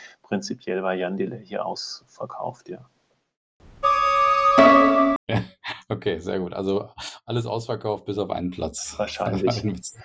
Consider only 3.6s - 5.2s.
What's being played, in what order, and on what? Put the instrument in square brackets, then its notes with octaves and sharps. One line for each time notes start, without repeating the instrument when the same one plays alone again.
[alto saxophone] C#5 [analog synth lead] D6 [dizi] D#6
[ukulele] C#4 E5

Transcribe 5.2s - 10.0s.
Okay, sehr gut. Also alles ausverkauft bis auf einen Platz. Wahrscheinlich.